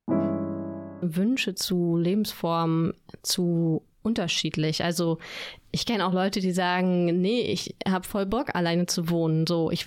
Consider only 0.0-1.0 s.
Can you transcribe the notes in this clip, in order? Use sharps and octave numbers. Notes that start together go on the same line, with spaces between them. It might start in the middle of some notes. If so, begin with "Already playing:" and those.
G2 E3 G#3 C#4 E4